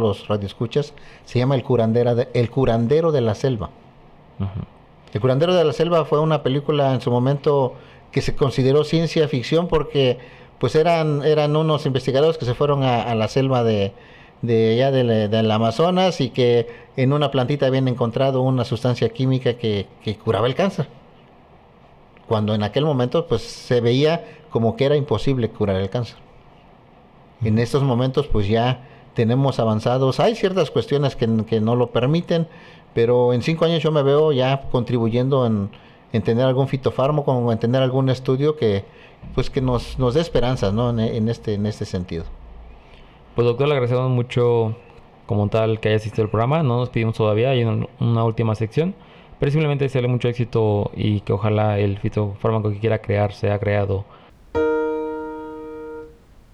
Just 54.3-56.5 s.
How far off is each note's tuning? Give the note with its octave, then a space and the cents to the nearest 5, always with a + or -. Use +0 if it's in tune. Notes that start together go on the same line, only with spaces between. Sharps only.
D#4 +0 A#4 +0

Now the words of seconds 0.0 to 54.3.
los radioescuchas. Se llama El, curandera de, El curandero de la selva. El curandero de la selva fue una película en su momento que se consideró ciencia ficción porque pues eran, eran unos investigadores que se fueron a la selva de, de allá del, Amazonas y que en una plantita habían encontrado una sustancia química que, curaba el cáncer. Cuando en aquel momento pues se veía como que era imposible curar el cáncer. En estos momentos pues ya tenemos avanzados, hay ciertas cuestiones que, no lo permiten, pero en cinco años yo me veo ya contribuyendo en, tener algún fitofármaco, en tener algún estudio que pues que nos, nos dé esperanzas ¿no? en, este, en este sentido. Pues doctor, le agradecemos mucho como tal que haya asistido al programa. No nos pedimos todavía, hay una, última sección. Pero simplemente desearle mucho éxito y que ojalá el fitofármaco que quiera crear sea creado